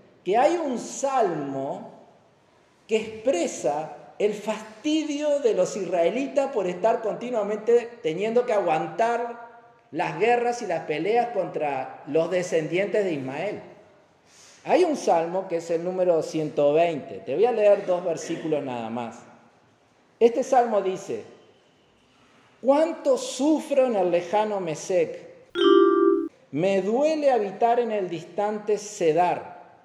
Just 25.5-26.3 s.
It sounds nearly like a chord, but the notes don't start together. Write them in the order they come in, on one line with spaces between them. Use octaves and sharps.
F4 G4 E4 D4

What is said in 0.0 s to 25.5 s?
que hay un salmo que expresa el fastidio de los israelitas por estar continuamente teniendo que aguantar las guerras y las peleas contra los descendientes de Ismael. Hay un salmo que es el número 120. Te voy a leer dos versículos nada más. Este salmo dice, ¿cuánto sufro en el lejano Mesec?